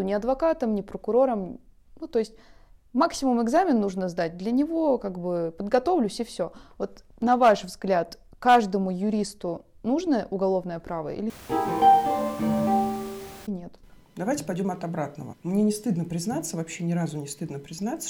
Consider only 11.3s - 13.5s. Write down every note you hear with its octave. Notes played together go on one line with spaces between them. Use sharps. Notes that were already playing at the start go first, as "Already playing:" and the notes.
E4 G4 G#4 A#4
E3 F3 G4
A#4 G5
D4 C5
D2 G2 D#3 D5
G4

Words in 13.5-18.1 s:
нет? Давайте пойдем от обратного. Мне не стыдно признаться, вообще ни разу не стыдно признаться,